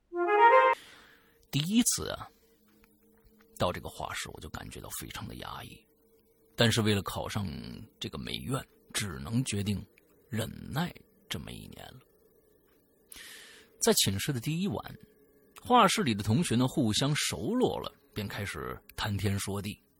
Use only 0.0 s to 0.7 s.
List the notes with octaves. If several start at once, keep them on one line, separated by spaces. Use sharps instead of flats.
F4
G#4
A#4
C5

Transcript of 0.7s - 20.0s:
第一次啊，到这个画室，我就感觉到非常的压抑。但是为了考上这个美院，只能决定忍耐这么一年了。在寝室的第一晚，画室里的同学呢互相熟络了，便开始谈天说地。